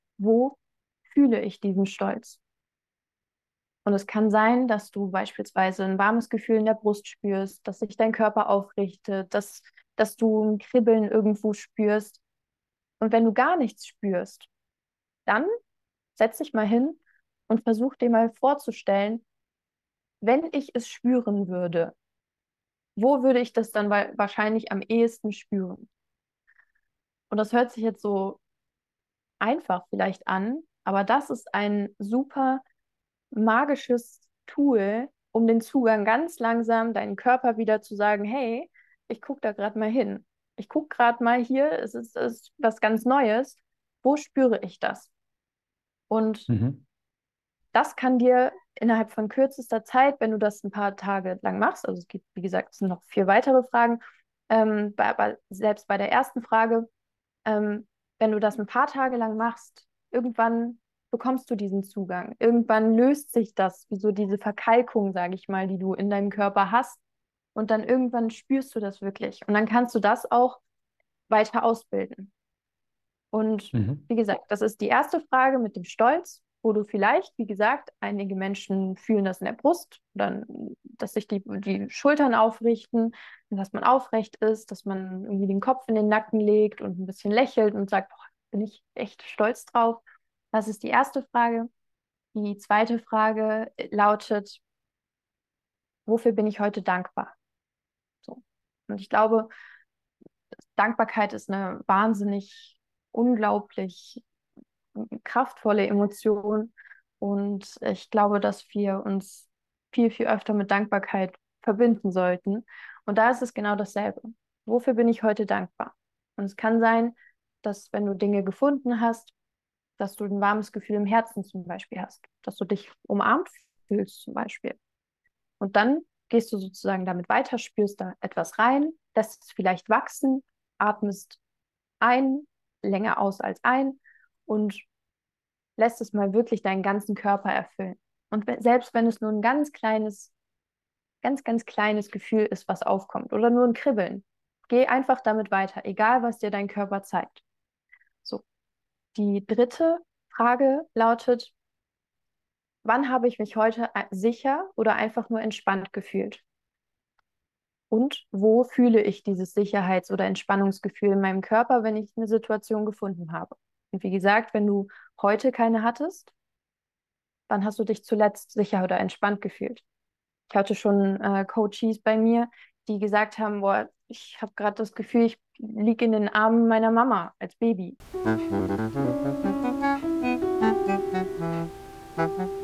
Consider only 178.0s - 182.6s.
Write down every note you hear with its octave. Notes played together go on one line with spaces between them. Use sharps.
F#4
A2 E4
G2
F#2
G2
A2
C#3 C#4
B2 D4
C#3
G3 C#4
B3
C#4
E4
B3 E4
F#4
A3 G4
G3
F#3
E3
E3 G4
F#3